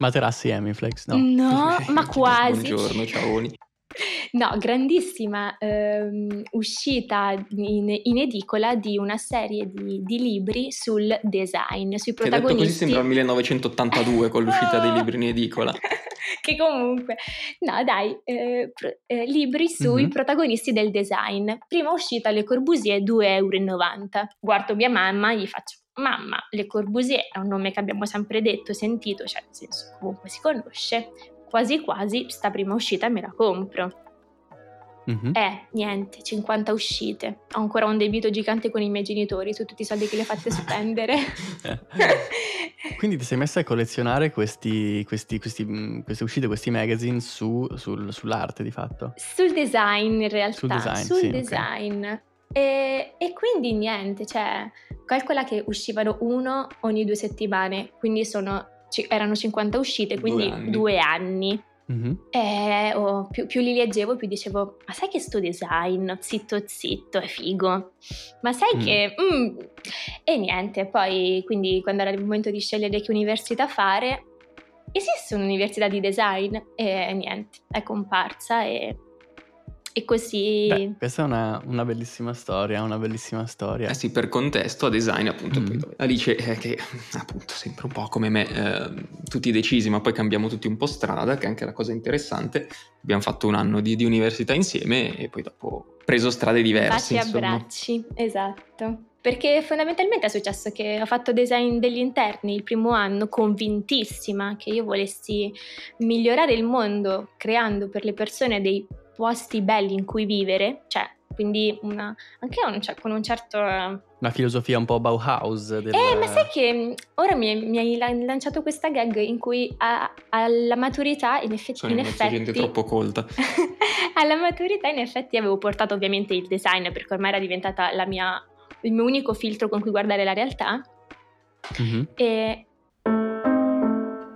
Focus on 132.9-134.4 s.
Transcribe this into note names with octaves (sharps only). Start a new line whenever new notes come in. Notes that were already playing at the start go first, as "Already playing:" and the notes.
A3
C4 D#4
A3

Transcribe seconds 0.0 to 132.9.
Materassi Emiflex, no? No, ma quasi. Buongiorno, ciao. No, grandissima ehm, uscita in, in, edicola di una serie di, di, libri sul design, sui protagonisti. Che detto così sembra il 1982 con l'uscita dei libri in edicola. Che comunque, no dai, eh, pro, eh, libri sui mm-hmm. protagonisti del design. Prima uscita Le Corbusier 2,90 euro. Guardo mia mamma e gli faccio Mamma, Le Corbusier è un nome che abbiamo sempre detto, sentito, cioè nel senso comunque si conosce, quasi quasi sta prima uscita me la compro. Mm-hmm. Eh, niente, 50 uscite. Ho ancora un debito gigante con i miei genitori su tutti i soldi che li ho fatte spendere. Quindi ti sei messa a collezionare questi, questi, questi, mm, queste uscite, questi magazine su, sul, sull'arte di fatto? Sul design in realtà. Sul design. Sul sì, design. Okay. E, e, quindi niente, cioè, calcola che uscivano uno ogni due settimane, quindi sono erano 50 uscite, quindi due anni. Due anni. Mm-hmm. E, oh, più, più, li leggevo, più dicevo: Ma sai che sto design? Zitto, zitto, è figo. Ma sai mm. che. Mm. E niente, poi quindi quando era il momento di scegliere che università fare, esiste un'università di design e niente, è comparsa e e così... Beh, questa è una, una, bellissima storia, una bellissima storia. Eh sì, per contesto, a design appunto. Mm. Poi, Alice, eh, che appunto sempre un po' come me, eh, tutti decisi ma poi cambiamo tutti un po' strada, che è anche la cosa interessante. Abbiamo fatto un anno di, di università insieme e poi dopo preso strade diverse. Batti abbracci, esatto. Perché fondamentalmente è successo che ho fatto design degli interni il primo anno convintissima che io volessi migliorare il mondo creando per le persone dei posti belli in cui vivere, cioè quindi una, anche un, cioè, con un certo... Una filosofia un po' Bauhaus. Del... Eh, ma sai che mm, ora mi, mi hai lanciato questa gag in cui a, alla maturità in, effetti... Sono in effetti gente troppo colta. alla maturità in effetti avevo portato ovviamente il design perché ormai era diventata mia, il mio unico filtro con cui guardare la realtà. Mm-hmm. E